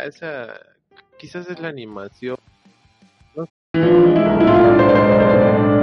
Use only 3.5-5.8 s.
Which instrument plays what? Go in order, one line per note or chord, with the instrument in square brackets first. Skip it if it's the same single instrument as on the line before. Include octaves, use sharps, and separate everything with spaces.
[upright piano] E3
[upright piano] F3 [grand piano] D4
[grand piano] G#3
[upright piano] E4
[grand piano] B1
[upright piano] E4
[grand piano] A2 [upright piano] F4
[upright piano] D5
[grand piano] D4
[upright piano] C5
[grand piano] G#3 [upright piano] D5
[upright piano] C5
[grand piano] B1 [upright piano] D5
[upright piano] C5
[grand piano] A2 [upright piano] D5
[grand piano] D4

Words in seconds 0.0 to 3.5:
a esa, quizás es la animación, no